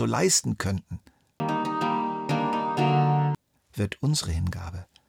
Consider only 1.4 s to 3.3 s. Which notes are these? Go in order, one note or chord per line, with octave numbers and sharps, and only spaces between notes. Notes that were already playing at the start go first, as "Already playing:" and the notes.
Already playing: D#3 G3 A#3
D#4
D#4
D#3 G3 A#3
D#3 G3 A#3 D4
D#4
D3 F#3 A#3 D#4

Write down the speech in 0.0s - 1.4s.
so leisten könnten,